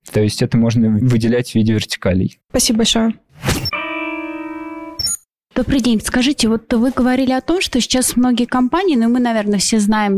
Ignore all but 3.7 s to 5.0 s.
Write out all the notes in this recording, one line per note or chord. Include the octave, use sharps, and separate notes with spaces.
D#4 E4 D5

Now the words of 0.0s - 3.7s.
То есть это можно выделять в виде вертикалей. Спасибо большое.